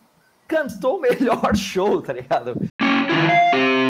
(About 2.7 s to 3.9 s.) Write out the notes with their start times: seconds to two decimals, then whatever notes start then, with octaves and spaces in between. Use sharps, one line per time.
2.81 A#3 C#4
3.09 D#3 F3 E4
3.29 F5
3.53 C4 G4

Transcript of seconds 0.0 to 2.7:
Cantou o melhor show, tá ligado?